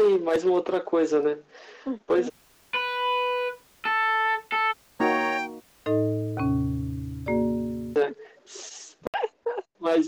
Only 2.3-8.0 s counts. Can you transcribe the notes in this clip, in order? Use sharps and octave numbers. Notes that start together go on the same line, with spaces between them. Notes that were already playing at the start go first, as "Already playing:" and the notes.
B4
A4
A4
A#3 D#4 F#4 C#5 G5 A#5
A2 D#4 A4 D#5
D#2 C3 C#4
A#3 F#4 G#4 D5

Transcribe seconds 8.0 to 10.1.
é. Mas